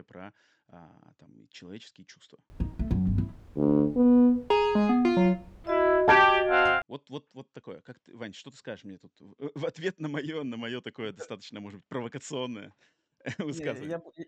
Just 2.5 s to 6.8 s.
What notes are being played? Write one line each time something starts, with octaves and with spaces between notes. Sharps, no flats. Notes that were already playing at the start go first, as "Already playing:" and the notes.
D#4
A3
F#2
G1
E4
D2
B3
G#4 A#5
G#3
B3
F4
F#3
E4 F#4 D#5
G4 A5 G#6 D7
C4 F5 F#5